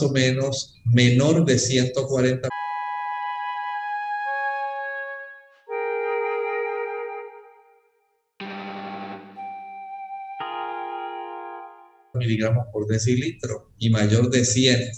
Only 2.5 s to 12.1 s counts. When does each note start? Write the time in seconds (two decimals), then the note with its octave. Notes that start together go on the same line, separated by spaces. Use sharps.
2.51 G#5 B5
4.27 C#5
5.68 G#4 A#4 G5 A#5
8.41 G#2 G3
9.36 G5
10.40 F4 G#4 A#4